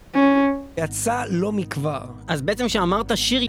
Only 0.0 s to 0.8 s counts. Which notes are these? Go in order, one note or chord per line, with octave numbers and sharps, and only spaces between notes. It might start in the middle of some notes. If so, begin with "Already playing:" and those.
C#4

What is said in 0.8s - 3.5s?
יצא לא מכבר. אז בעצם כשאמרת שיר